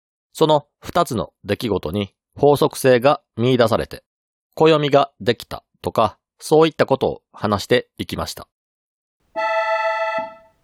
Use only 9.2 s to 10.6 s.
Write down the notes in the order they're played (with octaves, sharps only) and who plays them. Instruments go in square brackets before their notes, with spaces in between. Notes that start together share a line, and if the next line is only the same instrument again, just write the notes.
[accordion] E5 A5